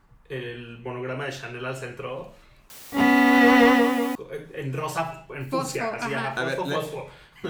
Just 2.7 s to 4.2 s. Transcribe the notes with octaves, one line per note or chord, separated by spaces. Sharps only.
B3 C#4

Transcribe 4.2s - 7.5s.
en rosa, en fucsia, Fosfo, así, ajá. ajá, A ver, fosfo, le- fosfo.